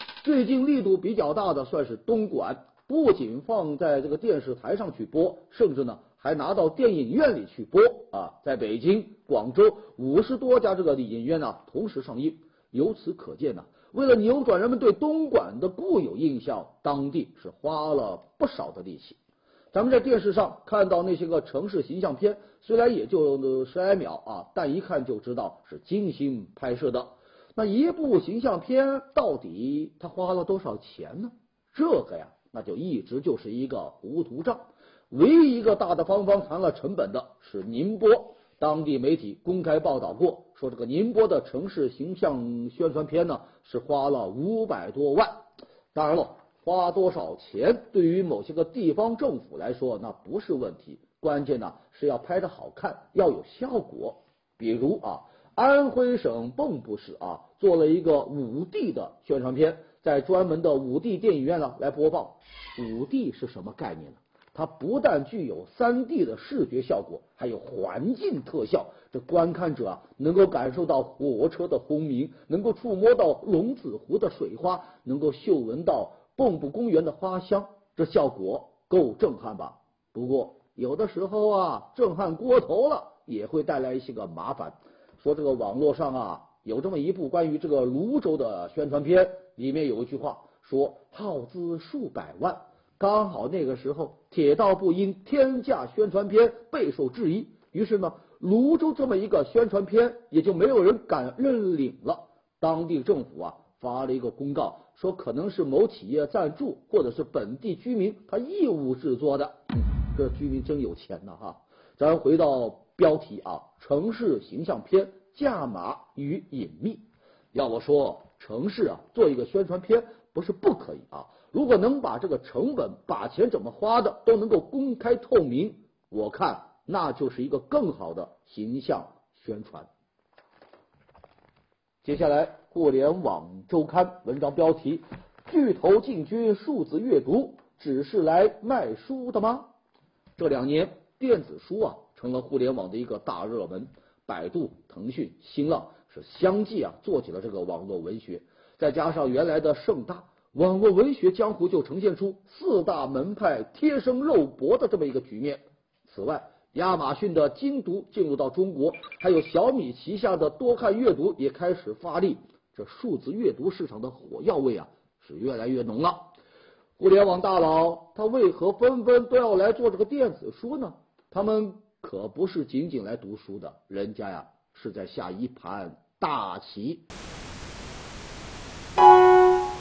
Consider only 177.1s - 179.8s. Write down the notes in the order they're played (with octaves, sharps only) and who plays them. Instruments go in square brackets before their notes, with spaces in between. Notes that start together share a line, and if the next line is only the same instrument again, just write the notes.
[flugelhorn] F#4 [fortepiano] G#5 B5